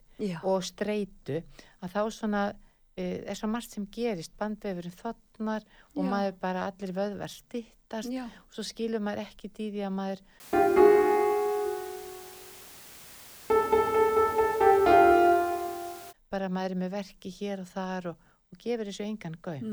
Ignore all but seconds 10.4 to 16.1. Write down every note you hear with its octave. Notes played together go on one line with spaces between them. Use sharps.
F4 G4
F#4 G#4
A4
A4
A4
A4
A4
G4 A4
F4 G4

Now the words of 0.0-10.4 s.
Já. og streitu, að þá svona, uh, er svo margt sem gerist, bandvefurinn þotnar og maður bara allir vöðvar stittast og svo skilur maður ekki því að maður